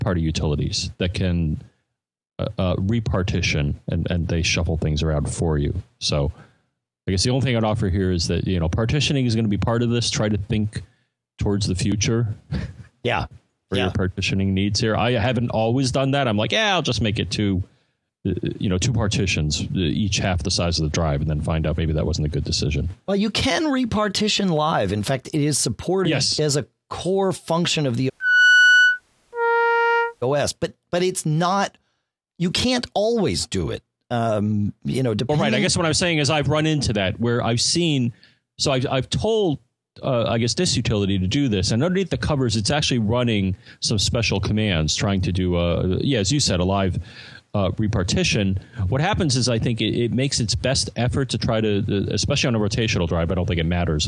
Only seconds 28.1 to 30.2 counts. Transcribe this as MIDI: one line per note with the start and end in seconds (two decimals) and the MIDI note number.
28.23 28.93 90
29.35 30.08 70